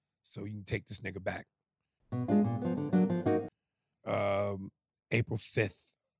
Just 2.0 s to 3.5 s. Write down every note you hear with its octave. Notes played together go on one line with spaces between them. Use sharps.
B2
G#3 D4 F4
A#2
F3 B3
D3
F#3 A#3 D4
F3
A#3 D#4 F#4